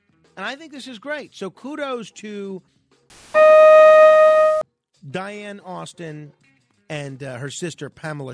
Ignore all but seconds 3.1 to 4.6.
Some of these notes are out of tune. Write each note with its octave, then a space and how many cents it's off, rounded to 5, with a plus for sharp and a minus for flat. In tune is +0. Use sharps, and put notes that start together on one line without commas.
D#5 +0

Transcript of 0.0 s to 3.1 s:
And I think this is great. So kudos to